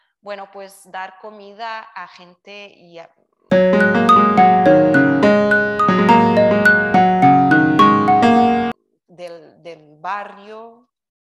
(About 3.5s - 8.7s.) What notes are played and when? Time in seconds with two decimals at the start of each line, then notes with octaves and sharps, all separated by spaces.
3.51 F#3 C#5
3.73 G#3
3.80 F#6
3.94 A#3
4.09 D#6
4.16 G#3
4.38 F#3 F#5
4.66 D#3 C#5
4.94 C#3 F#6
5.23 G#3 D#5
5.51 F#6
5.79 D#6
5.88 F#3
5.98 G#3
6.09 A#3 A#5
6.37 D#5
6.51 G#3
6.65 F#6
6.94 F#3 F#5
7.22 C#3 F#5
7.51 D#3 F#6
7.79 G#3 C#6
8.08 F#5
8.22 A#3
8.36 F#5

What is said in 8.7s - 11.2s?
del, del barrio, o